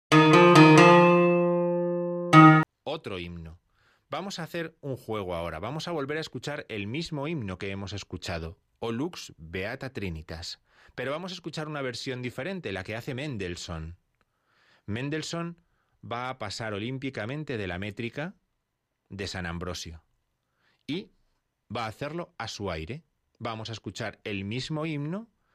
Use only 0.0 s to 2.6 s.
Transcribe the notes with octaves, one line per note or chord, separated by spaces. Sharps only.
D#3
F3
D#3
F3
D#3